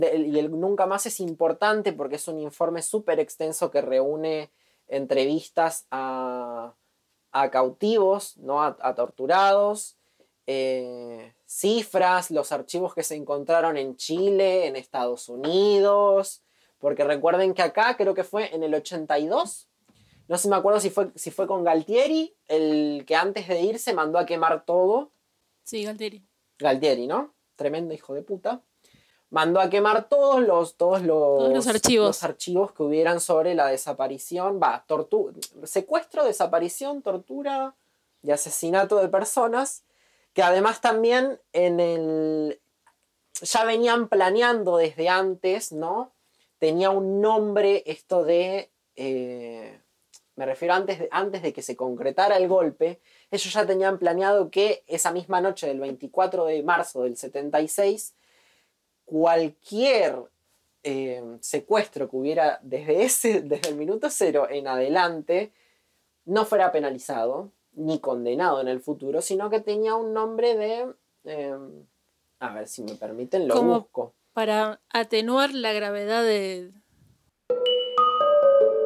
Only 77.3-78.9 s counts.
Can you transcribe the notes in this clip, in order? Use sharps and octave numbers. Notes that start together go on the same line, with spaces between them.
B4
F#7
D#6
D5
C#5
A4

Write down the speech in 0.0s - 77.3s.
y el nunca más es importante porque es un informe súper extenso que reúne entrevistas a, cautivos, ¿no? a, torturados, cifras, los archivos que se encontraron en Chile, en Estados Unidos, porque recuerden que acá creo que fue en el 82, no sé, me acuerdo si fue, si fue con Galtieri, el que antes de irse mandó a quemar todo. Sí, Galtieri. Galtieri, ¿no? Tremendo hijo de puta. Mandó a quemar todos los, todos los, archivos. los archivos que hubieran sobre la desaparición, va, secuestro, desaparición, tortura y asesinato de personas que además también en el ya venían planeando desde antes, ¿no? Tenía un nombre esto de, eh, me refiero antes de, antes de que se concretara el golpe, ellos ya tenían planeado que esa misma noche del 24 de marzo del 76, cualquier eh, secuestro que hubiera desde, ese, desde el minuto cero en adelante no fuera penalizado, ni condenado en el futuro, sino que tenía un nombre de... Em, a ver si me permiten, lo busco. Para atenuar la gravedad de,